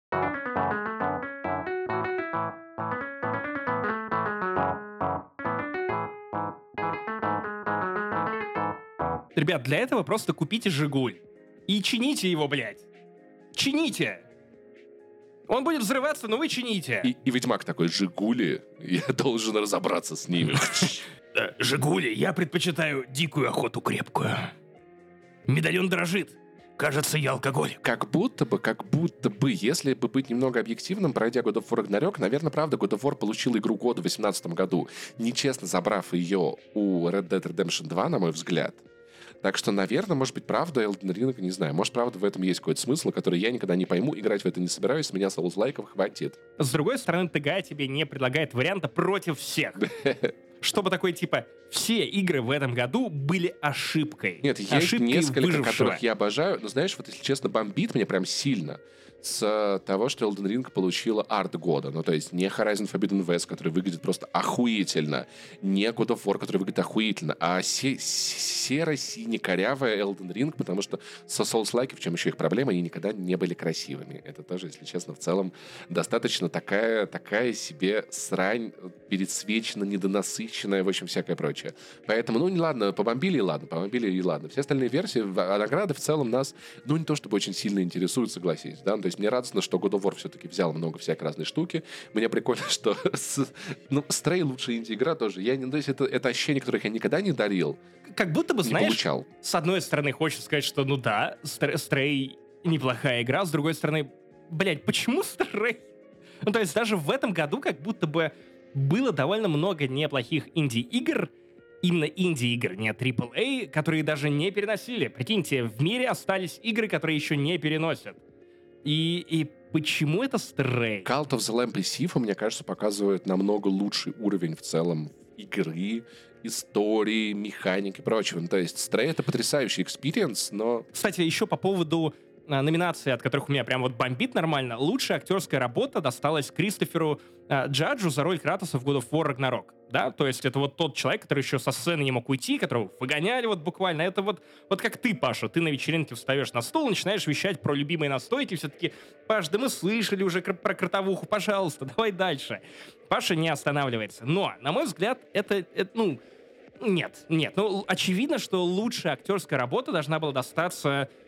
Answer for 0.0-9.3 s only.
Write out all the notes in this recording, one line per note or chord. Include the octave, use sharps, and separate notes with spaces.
F#2 C#3 E3 F#4
D4
C#4
B3
F#2 C#3 E3 A3
G#3
A3
F#2 D3 B3
C#4
F#2 D3 E4
F#4
A2 E3 F#4
F#4
E4
A2 E3
A2 E3
B3
C#4
A2 E3 B3
C#4
D4
C#4
A2 E3 B3
G#3
A3
A2 E3 A3
G#3
F#3
F#2 C#3 E3 G#3
F#2 C#3 E3
C#4
A2 E3 B3
D4
F#4
A2 E3 G#4
G#2 E3
G#2 E3 G#4
G#4
A3
G#2 E3 A3
G#3
G#2 E3 G#3
F#3
G#3
G#2 E3 A3
A3
A4
G#4
G#2 E3 A4
E2 C#3 E3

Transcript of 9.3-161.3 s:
Ребят, для этого просто купите «Жигуль». И чините его, блядь. Чините! Он будет взрываться, но вы чините. И, и Ведьмак такой, Жигули, я должен разобраться с ними. Э, «Жигули, я предпочитаю дикую охоту крепкую». Медальон дрожит. Кажется, я алкоголик. Как будто бы, как будто бы, если бы быть немного объективным, пройдя God of War Ragnarok, наверное, правда, God of War получил игру года в 2018 году, нечестно забрав ее у Red Dead Redemption 2, на мой взгляд. Так что, наверное, может быть, правда, Elden Ring, не знаю, может, правда, в этом есть какой-то смысл, который я никогда не пойму, играть в это не собираюсь, меня соус-лайков хватит. С другой стороны, ТГ тебе не предлагает варианта против всех. Чтобы такой, типа, все игры в этом году были ошибкой. Нет, есть Ошибкой несколько, выжившего. которых я обожаю, но знаешь, вот если честно, бомбит мне прям сильно с э, того, что Elden Ring получила арт года. Ну, то есть не Horizon Forbidden West, который выглядит просто охуительно, не God of War, который выглядит охуительно, а се- серо-сине-корявая Elden Ring, потому что со Souls-like, в чем еще их проблема, они никогда не были красивыми. Это тоже, если честно, в целом достаточно такая, такая себе срань, пересвечена, недонасыщенная, в общем, всякое прочее. Поэтому, ну, не ладно, побомбили и ладно, побомбили и ладно. Все остальные версии, а награды в целом нас, ну, не то чтобы очень сильно интересуют, согласись, да, Ну, то есть мне радостно, что God of War все-таки взял много всякой разной штуки. Мне прикольно, что, ну, Stray лучшая инди-игра тоже. Я, не- то есть это, это ощущение, которых я никогда не дарил, Как будто бы, не знаешь, получал. с одной стороны, хочешь сказать, что ну да, Стрей неплохая игра, с другой стороны, блядь, почему Стрей? Ну, то есть даже в этом году как будто бы было довольно много неплохих инди-игр, именно инди-игр, не AAA, которые даже не переносили. Прикиньте, в мире остались игры, которые еще не переносят. И, и почему это Stray? Cult of the Lamb и Sifu, мне кажется, показывают намного лучший уровень в целом игры, истории, механики и прочего. Ну, то есть Stray— это потрясающий экспириенс, но... Кстати, еще по поводу номинации, от которых у меня прям вот бомбит нормально. Лучшая актерская работа досталась Кристоферу э, Джаджу за роль Кратоса в God of War Ragnarok. Да, то есть это вот тот человек, который еще со сцены не мог уйти, которого выгоняли вот буквально. Это вот, вот как ты, Паша, ты на вечеринке встаешь на стол, начинаешь вещать про любимые настойки, все-таки, Паш, да мы слышали уже про кротовуху, пожалуйста, давай дальше. Паша не останавливается. Но, на мой взгляд, это, это ну, нет, нет. Ну, очевидно, что лучшая актерская работа должна была достаться